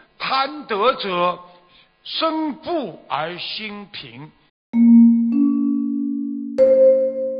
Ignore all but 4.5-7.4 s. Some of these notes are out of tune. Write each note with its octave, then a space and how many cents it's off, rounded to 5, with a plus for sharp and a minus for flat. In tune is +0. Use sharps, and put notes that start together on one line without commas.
A#3 -5
C#4 +40
C5 +15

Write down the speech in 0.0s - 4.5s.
贪得者生富而心贫。